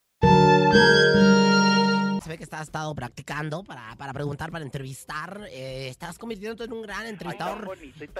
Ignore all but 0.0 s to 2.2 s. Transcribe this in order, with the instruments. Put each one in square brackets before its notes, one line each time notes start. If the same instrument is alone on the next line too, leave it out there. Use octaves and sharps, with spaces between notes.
[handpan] D3 F#3 A#4 [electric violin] A5
[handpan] G#3 A#4 [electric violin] G6 G#6
[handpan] G3 [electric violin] A#4 F6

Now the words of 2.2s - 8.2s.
Se ve que estás estado practicando para, para preguntar, para entrevistar. Eh, estás convirtiéndote en un gran entrevistador.